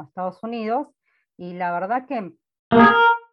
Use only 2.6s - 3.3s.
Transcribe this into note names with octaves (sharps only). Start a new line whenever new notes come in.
A#3
G#4
A#4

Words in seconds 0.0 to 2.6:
Estados Unidos. Y la verdad que,